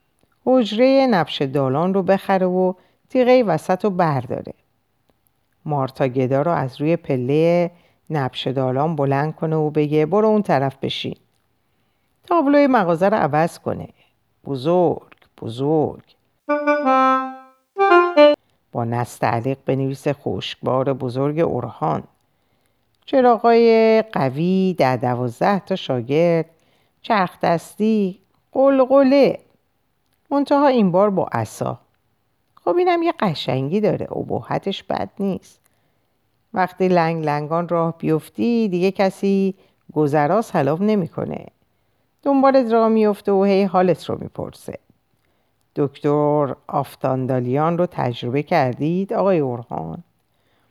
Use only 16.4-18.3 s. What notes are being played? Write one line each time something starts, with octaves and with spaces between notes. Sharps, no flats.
D4
D4
C4
G4
F4
D4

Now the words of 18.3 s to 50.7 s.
با نستعلیق بنویسه خشکبار بزرگ اورهان. چراغای قوی در دوازده تا شاگرد چرخ دستی قلقله. منتها این بار با عصا. خب اینم یه قشنگی داره ابهتش بد نیست. وقتی لنگ لنگان راه بیفتی دیگه کسی گذرا سلام نمی‌کنه. دنبالت راه میفته و هی حالت رو می‌پرسه. دکتر آفتاندالیان رو تجربه کردید آقای اورهان